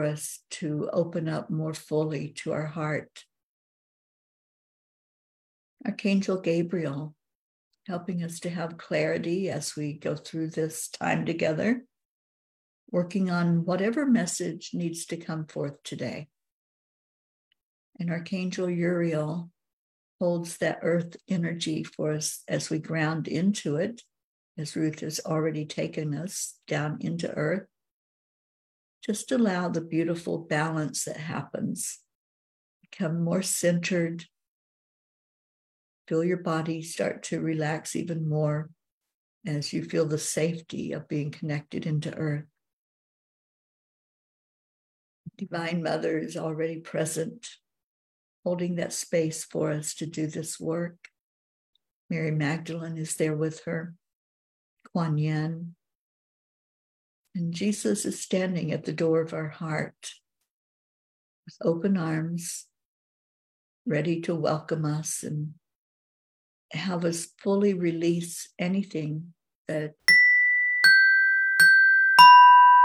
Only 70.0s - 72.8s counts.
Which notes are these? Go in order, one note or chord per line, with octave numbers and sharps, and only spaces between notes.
B6
G6
G6
B5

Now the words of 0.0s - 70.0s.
us to open up more fully to our heart. Archangel Gabriel, helping us to have clarity as we go through this time together, working on whatever message needs to come forth today. And Archangel Uriel holds that earth energy for us as we ground into it, as Ruth has already taken us down into earth just allow the beautiful balance that happens. Become more centered. Feel your body start to relax even more as you feel the safety of being connected into earth. Divine Mother is already present, holding that space for us to do this work. Mary Magdalene is there with her, Kuan Yin. And Jesus is standing at the door of our heart with open arms, ready to welcome us and have us fully release anything that